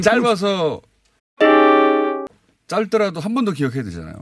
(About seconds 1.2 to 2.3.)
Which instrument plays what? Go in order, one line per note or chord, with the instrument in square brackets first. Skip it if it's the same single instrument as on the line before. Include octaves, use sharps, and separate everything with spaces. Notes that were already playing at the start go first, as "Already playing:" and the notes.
[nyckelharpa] C#4 G4 [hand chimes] D#4 G#4 D#5